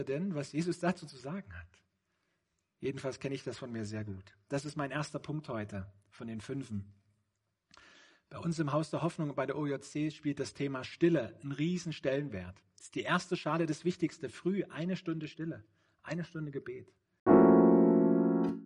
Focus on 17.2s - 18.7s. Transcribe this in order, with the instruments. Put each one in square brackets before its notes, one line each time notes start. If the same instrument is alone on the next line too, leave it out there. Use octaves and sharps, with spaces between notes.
[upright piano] F3 A3 A#3 C#4 E4 F#4